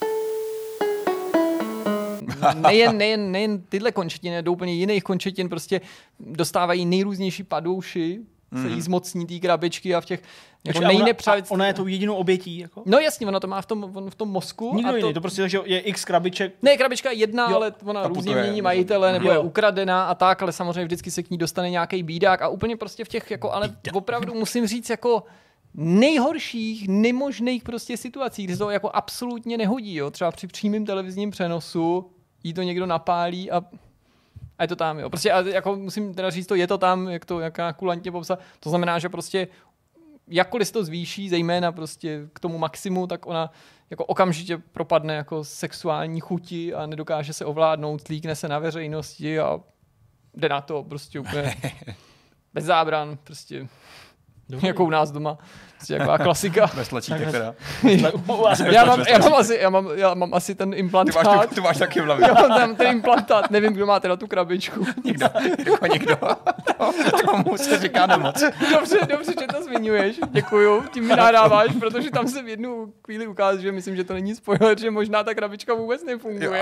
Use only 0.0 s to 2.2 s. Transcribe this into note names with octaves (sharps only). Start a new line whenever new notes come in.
A4
G#4
F#4
E4
A3
G#3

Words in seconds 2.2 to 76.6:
Nejen, nejen, nejen tyhle končetiny, do úplně jiných končetin prostě dostávají nejrůznější padouši, se jí zmocní té krabičky a v těch jako Počkej, a ona, ona je tou jedinou obětí, jako? No jasně, ona to má v tom, on v tom mozku. Nikdo a to, jiný, to prostě že je x krabiček. ne, krabička je jedna, Jo. ale ona A různě mění majitele, nebo je Jo. ukradená a tak, ale samozřejmě vždycky se k ní dostane nějaký bídák a úplně prostě v těch, jako, ale opravdu musím říct, jako nejhorších, nemožných prostě situací, kdy se to jako absolutně nehodí, jo. Třeba při přímém televizním přenosu jí to někdo napálí a a je to tam, jo. Prostě a jako musím teda říct to, je to tam, jak to jaká kulantně popsat. To znamená, že prostě jakkoliv se to zvýší, zejména prostě k tomu maximu, tak ona jako okamžitě propadne jako sexuální chuti a nedokáže se ovládnout, tlíkne se na veřejnosti a jde na to prostě úplně bez zábran, prostě jako u nás doma. Prostě taková klasika. Bez tlačítek teda. já, mám, já, mám asi, já, mám, já mám asi ten Ty implantát. máš, tu, ty máš taky v hlavě. Já mám tam ten implantát, nevím, kdo má teda tu krabičku. Nikdo, jako nikdo. Tomu se říká nemoc. Dobře, dobře, že to zmiňuješ. Děkuju, tím mi nadáváš, protože tam se v jednu chvíli ukázal, že myslím, že to není spoiler, že možná ta krabička vůbec Jo, nefunguje.